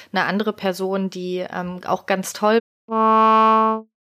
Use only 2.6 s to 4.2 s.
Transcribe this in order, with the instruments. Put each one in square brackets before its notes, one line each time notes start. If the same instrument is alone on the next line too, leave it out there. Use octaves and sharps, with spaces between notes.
[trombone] A3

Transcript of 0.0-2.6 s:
eine andere Person, die ähm, auch ganz toll